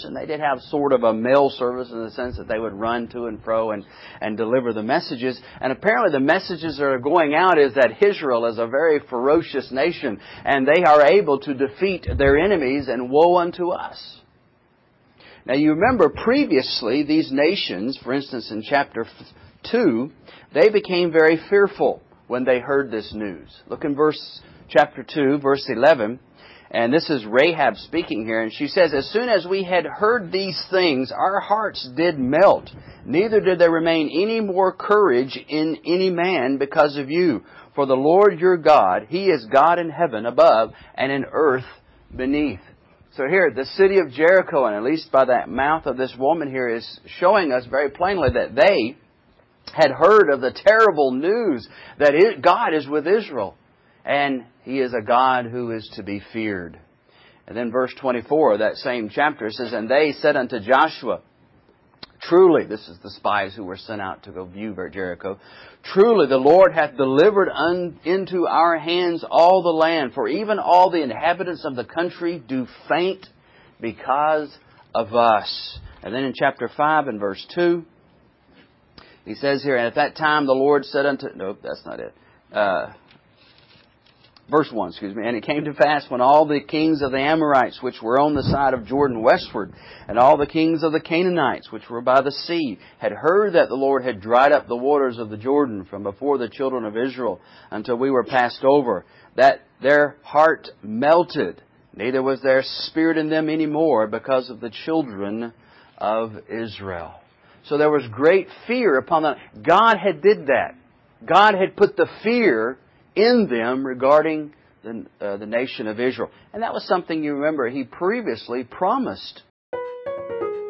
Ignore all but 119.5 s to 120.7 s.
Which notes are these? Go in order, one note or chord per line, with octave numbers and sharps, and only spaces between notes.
B4
C#5
C#5
A#4
G#4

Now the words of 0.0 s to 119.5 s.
and they did have sort of a mail service in the sense that they would run to and fro and, and deliver the messages. And apparently the messages that are going out is that Israel is a very ferocious nation and they are able to defeat their enemies and woe unto us. Now you remember previously these nations, for instance in chapter 2, they became very fearful when they heard this news. Look in verse chapter 2, verse 11. And this is Rahab speaking here, and she says, As soon as we had heard these things, our hearts did melt. Neither did there remain any more courage in any man because of you. For the Lord your God, He is God in heaven above and in earth beneath. So here, the city of Jericho, and at least by the mouth of this woman here, is showing us very plainly that they had heard of the terrible news that God is with Israel. And He is a God who is to be feared. And then verse 24 of that same chapter says, And they said unto Joshua, Truly, this is the spies who were sent out to go view Jericho. Truly, the Lord hath delivered un, into our hands all the land, for even all the inhabitants of the country do faint because of us. And then in chapter 5 and verse 2, he says here, And at that time the Lord said unto, nope, that's not it. Uh, verse 1, excuse me. And it came to pass when all the kings of the Amorites, which were on the side of Jordan westward, and all the kings of the Canaanites, which were by the sea, had heard that the Lord had dried up the waters of the Jordan from before the children of Israel until we were passed over, that their heart melted, neither was there spirit in them any more because of the children of Israel. So there was great fear upon them. God had did that. God had put the fear in them regarding the, uh, the nation of Israel. And that was something you remember he previously promised